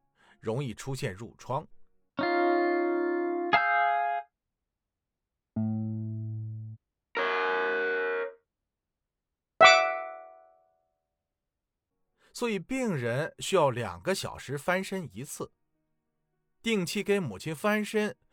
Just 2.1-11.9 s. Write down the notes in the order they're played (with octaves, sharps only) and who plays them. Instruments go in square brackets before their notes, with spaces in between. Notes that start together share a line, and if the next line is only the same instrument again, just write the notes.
[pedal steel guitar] C#4 D#4 F4
G#4 F5 A5 E6 G6
[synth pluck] A2
[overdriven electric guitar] A#4 C#5
[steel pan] E5 F#5 D6